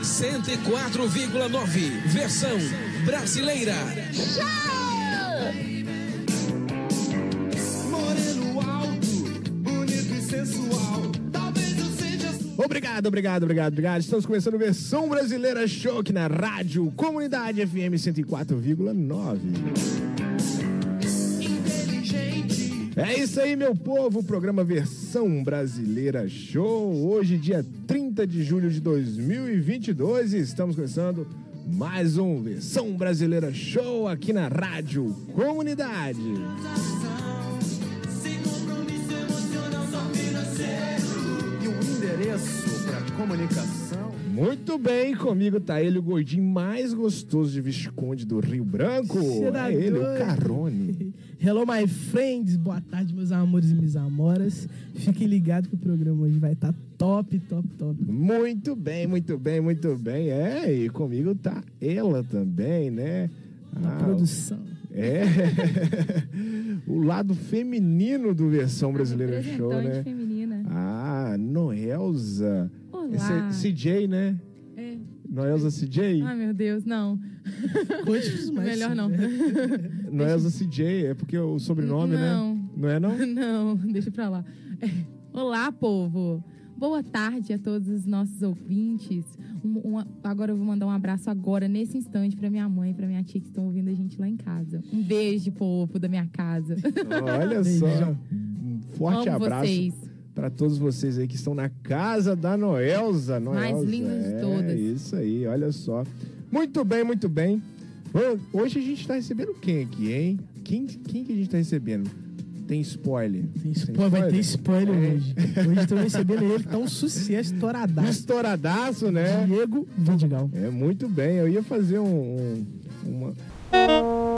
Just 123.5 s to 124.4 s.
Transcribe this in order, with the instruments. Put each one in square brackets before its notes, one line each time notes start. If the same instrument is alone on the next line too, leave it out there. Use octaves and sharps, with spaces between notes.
[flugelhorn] A#3 [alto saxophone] F#4
[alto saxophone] D#4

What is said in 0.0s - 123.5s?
104,9, versão brasileira. Moreno alto, bonito e sensual. Obrigado, obrigado, obrigado, obrigado. Estamos começando a versão brasileira show aqui na rádio Comunidade FM 104,9. inteligente. É isso aí, meu povo. Programa Versão Brasileira Show. Hoje, dia 30 de julho de 2022. E estamos começando mais um Versão Brasileira Show aqui na rádio Comunidade. E um endereço pra comunicação. Muito bem, comigo tá ele, o gordinho mais gostoso de Visconde do Rio Branco. Será É ele, o? Carone. Hello, my friends. Boa tarde, meus amores e minhas amoras. Fiquem ligados que o programa hoje vai estar top, top, top. Muito bem, muito bem, muito bem. É, e comigo tá ela também, né? Na Ah, produção. É. o lado feminino do Versão Brasileira Show, né? feminina. Ah, Noelza. Olá. Esse- CJ, né? É. Noelza CJ? Ai, meu Deus, não. Conte-nos mais. Melhor não. Noelza CJ, é porque o sobrenome, Não. né? Não é não? Não, deixa pra lá. É. Olá, povo. Boa tarde a todos os nossos ouvintes. Um- um- agora eu vou mandar um abraço agora, nesse instante, pra minha mãe e pra minha tia que estão ouvindo a gente lá em casa. Um beijo, povo da minha casa. Olha só. Um forte Amo abraço vocês. Para todos vocês aí que estão na casa da Noelza. Noelza. linda de é, todas. Isso aí, olha só. Muito bem, muito bem. Hoje a gente tá recebendo quem aqui, hein? Quem, quem que a gente tá recebendo? Tem spoiler? Tem spo- vai ter spoiler hoje. Hoje estou recebendo ele que tá um sucesso estouradaço. Estouradaço, né? Diego Vidigal. É, muito bem. Eu ia fazer um, um, uma-